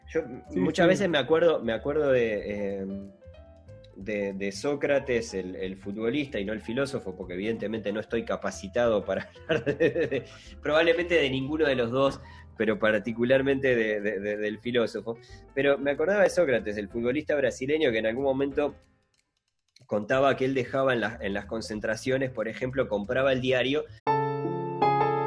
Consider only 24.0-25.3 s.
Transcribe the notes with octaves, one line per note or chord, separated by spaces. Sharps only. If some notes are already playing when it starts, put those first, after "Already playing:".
C#3 A4 A5
F3
C#3 G#4 G#5
A4 A5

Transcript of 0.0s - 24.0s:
Yo muchas veces me acuerdo, me acuerdo de, em, de, Sócrates, el, futbolista, y no el filósofo, porque evidentemente no estoy capacitado para hablar de, probablemente de ninguno de los dos, pero particularmente del filósofo. Pero me acordaba de Sócrates, el futbolista brasileño, que en algún momento contaba que él dejaba en, en las concentraciones, por ejemplo, compraba el diario